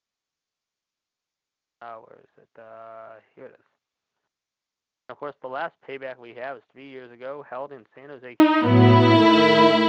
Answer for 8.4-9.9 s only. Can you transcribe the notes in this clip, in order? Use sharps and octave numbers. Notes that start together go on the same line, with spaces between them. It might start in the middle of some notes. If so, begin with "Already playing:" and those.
Already playing: D#4
A2 F#3 B3 E4
D#3 A3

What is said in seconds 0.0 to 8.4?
Uh, where is it? Uh, here it is. Of course, the last payback we have is three years ago, held in San Jose,